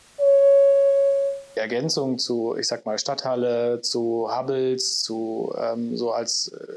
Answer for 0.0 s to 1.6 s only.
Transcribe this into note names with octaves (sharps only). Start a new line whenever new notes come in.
C#5